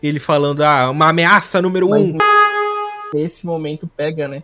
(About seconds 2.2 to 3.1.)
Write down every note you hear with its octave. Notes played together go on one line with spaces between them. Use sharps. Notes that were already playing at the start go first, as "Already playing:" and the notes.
Already playing: G#4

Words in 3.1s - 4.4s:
nesse momento pega, né?